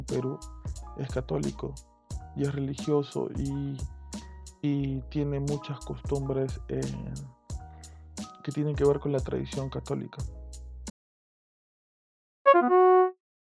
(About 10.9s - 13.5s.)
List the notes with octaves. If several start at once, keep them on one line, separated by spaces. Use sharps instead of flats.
C#5
F4
B3
F#4